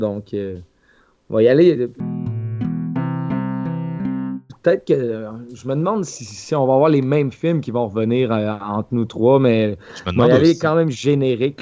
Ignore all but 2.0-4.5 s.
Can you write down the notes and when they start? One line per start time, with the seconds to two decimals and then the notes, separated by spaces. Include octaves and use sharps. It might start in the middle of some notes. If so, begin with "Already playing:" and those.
Already playing: B2 E3 G#3 B3
2.26 A2
2.61 E3 G#3 B3
2.96 C3 E3
3.30 C3 G3 C4
3.65 E3
4.00 G3
4.05 C4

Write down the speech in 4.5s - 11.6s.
Peut-être que. Je me demande si, on va avoir les mêmes films qui vont revenir euh, entre nous trois, mais on va y aller quand même générique.